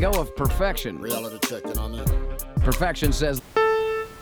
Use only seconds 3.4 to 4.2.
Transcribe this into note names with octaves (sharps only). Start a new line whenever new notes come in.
A4